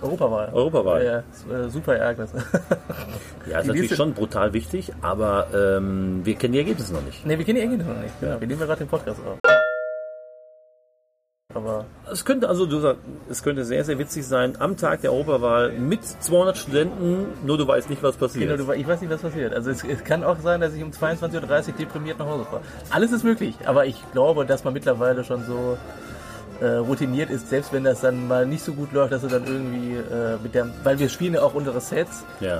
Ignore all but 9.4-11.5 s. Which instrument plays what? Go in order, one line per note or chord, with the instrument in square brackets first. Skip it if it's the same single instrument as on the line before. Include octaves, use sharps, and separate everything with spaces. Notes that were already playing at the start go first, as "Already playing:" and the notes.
[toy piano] B4 D#5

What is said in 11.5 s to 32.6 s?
Aber Es könnte also, du sagst, es könnte sehr, sehr witzig sein, am Tag der Europawahl mit 200 Studenten, nur du weißt nicht, was passiert. genau, du, ich weiß nicht, was passiert. Also es, es kann auch sein, dass ich um 22.30 Uhr deprimiert nach Hause fahre. Alles ist möglich, aber ich glaube, dass man mittlerweile schon so äh, routiniert ist, selbst wenn das dann mal nicht so gut läuft, dass du dann irgendwie äh, mit der, weil wir spielen ja auch unsere Sets Ja.